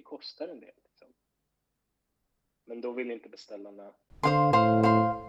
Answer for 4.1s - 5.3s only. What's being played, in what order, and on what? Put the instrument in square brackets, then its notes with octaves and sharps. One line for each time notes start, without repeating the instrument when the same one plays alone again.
[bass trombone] D3 [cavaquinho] C5 F5 C6
[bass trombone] A2 [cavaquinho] C5 F5 C6
[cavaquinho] C5 F5 C6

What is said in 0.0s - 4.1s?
kostar en del. Liksom. Men då vill inte beställarna